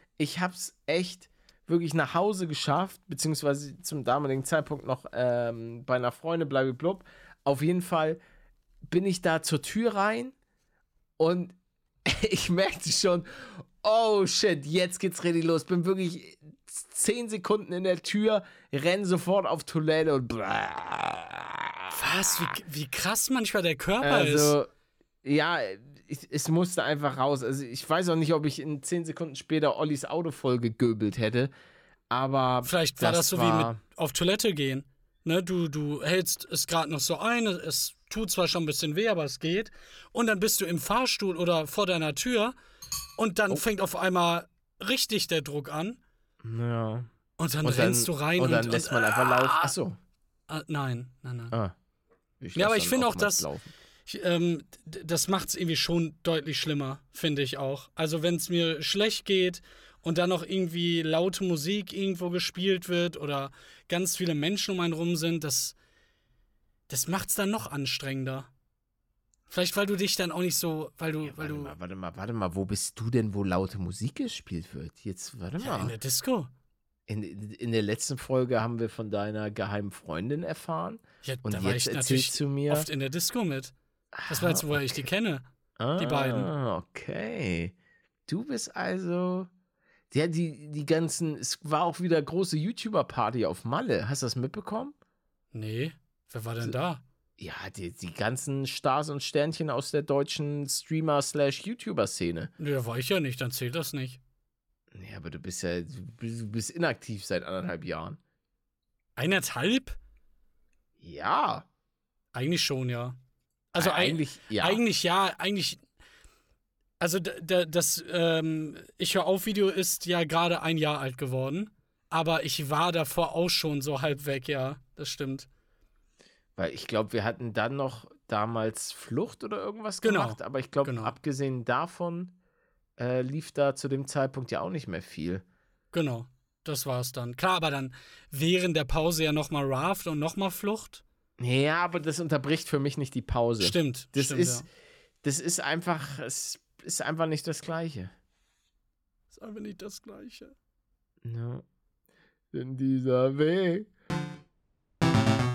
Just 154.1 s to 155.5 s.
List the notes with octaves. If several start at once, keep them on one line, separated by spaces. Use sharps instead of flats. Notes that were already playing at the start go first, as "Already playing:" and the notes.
Already playing: D3 F3
C3 E3
A2 C3
A2 C3
B2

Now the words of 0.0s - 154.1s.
Ich hab's echt wirklich nach Hause geschafft, beziehungsweise zum damaligen Zeitpunkt noch ähm, bei einer Freundin, blub. Auf jeden Fall bin ich da zur Tür rein und ich merkte schon, oh shit, jetzt geht's richtig los. Bin wirklich zehn Sekunden in der Tür, renn sofort auf Toilette und Was? Wie, wie krass manchmal der Körper also, ist. Also, ja, ich, es musste einfach raus. Also ich weiß auch nicht, ob ich in zehn Sekunden später Ollis Auto voll gegöbelt hätte. Aber. Vielleicht war das, das so war wie mit auf Toilette gehen. Ne, du, du hältst es gerade noch so ein, es tut zwar schon ein bisschen weh, aber es geht. Und dann bist du im Fahrstuhl oder vor deiner Tür und dann oh. fängt auf einmal richtig der Druck an. Ja. Und dann und rennst dann, du rein und, und dann lässt man einfach laufen. Achso. Ah, nein, nein, nein. Ah, ja, aber ich finde auch, dass. Laufen ich, ähm, das macht es irgendwie schon deutlich schlimmer, finde ich auch. Also wenn es mir schlecht geht und dann noch irgendwie laute Musik irgendwo gespielt wird oder ganz viele Menschen um einen rum sind, das, das macht es dann noch anstrengender. Vielleicht, weil du dich dann auch nicht so, weil du, ja, weil warte du. Mal, warte mal, warte mal, wo bist du denn, wo laute Musik gespielt wird? Jetzt, warte ja, mal. In der Disco. In, in der letzten Folge haben wir von deiner geheimen Freundin erfahren. Ja, und da war jetzt ich erzählst du mir. Oft in der Disco mit. Das war jetzt, woher okay. ich die kenne. Ah, die beiden. Okay. Du bist also. Ja, die, die ganzen. Es war auch wieder große YouTuber-Party auf Malle. Hast du das mitbekommen? Nee. Wer war denn da? Ja, die, die ganzen Stars und Sternchen aus der deutschen Streamer-slash-YouTuber-Szene. Nee, da war ich ja nicht, dann zählt das nicht. Nee, aber du bist ja. Du bist inaktiv seit anderthalb Jahren. Eineinhalb? Ja. Eigentlich schon, ja. Also eigentlich ja. Eigentlich ja, eigentlich. Also das ähm, Ich höre auf Video ist ja gerade ein Jahr alt geworden, aber ich war davor auch schon so halb weg, ja. das stimmt. Weil ich glaube, wir hatten dann noch damals Flucht oder irgendwas Genau, gemacht, aber ich glaube, genau. abgesehen davon äh, lief da zu dem Zeitpunkt ja auch nicht mehr viel. Genau, das war's dann. Klar, aber dann während der Pause ja nochmal Raft und nochmal Flucht. Ja, aber das unterbricht für mich nicht die Pause. Stimmt. Das stimmt, ist, Ja. das ist einfach, es ist einfach nicht das Gleiche. ist einfach nicht das Gleiche. Ja. Denn dieser Weg,